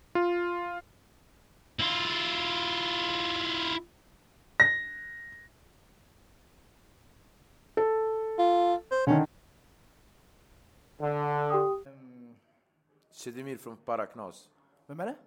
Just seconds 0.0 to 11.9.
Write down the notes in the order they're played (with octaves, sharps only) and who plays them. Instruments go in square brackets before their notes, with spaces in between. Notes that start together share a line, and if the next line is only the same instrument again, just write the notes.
[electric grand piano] F4
[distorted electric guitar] E4 F4
[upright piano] A#6
[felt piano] A4
[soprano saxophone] F4
C5
[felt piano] D3 D#3 [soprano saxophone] C#4
[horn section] D3
[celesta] G4 G5 D#6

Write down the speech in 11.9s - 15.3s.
Ehm, Sedemir från Paraknas. vem är det?